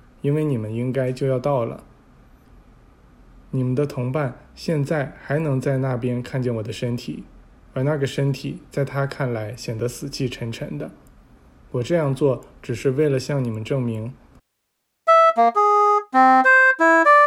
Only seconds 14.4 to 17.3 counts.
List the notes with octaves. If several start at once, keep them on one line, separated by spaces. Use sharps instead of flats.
E5
A#3
G#4
C4
C5
E4
D5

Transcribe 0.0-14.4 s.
因为你们应该就要到了。你们的同伴现在还能在那边看见我的身体，而那个身体在他看来显得死气沉沉的。我这样做只是为了向你们证明，